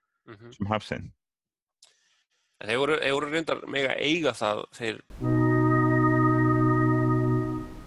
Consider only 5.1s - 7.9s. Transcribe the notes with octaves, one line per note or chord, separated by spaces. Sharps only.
B2 D#4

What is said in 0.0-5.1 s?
mhm. sem Hafsen. En þeir voru, þeir voru reyndar mega eiga það þeir